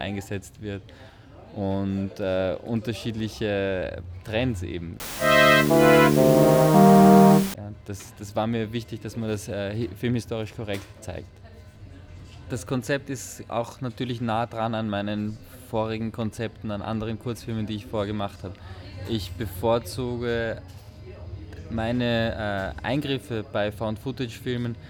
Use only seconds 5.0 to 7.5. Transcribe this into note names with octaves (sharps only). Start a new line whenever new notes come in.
D2 C5 D#5 E5
E3 E4 F4 B4
C3 D#3
G3 A#3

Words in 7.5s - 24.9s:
Ja. Das, das war mir wichtig, dass man das äh, filmhistorisch korrekt zeigt. Das Konzept ist auch natürlich nah dran an meinen vorigen Konzepten, an anderen Kurzfilmen, die ich vorgemacht habe. Ich bevorzuge meine äh, Eingriffe bei Found-Footage-Filmen